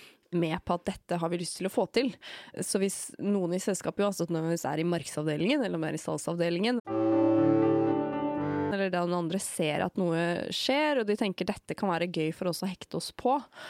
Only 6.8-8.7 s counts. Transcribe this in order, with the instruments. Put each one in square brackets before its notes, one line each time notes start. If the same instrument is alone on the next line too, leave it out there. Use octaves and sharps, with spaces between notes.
[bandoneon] A2 [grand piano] G4
[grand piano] D4
D3
G4
D4
D4
[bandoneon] G2 [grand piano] D3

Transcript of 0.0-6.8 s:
med på at dette har vi lyst til å få til. Så hvis noen i selskapet altså nødvendigvis er i markedsavdelingen eller om er i salgsavdelingen,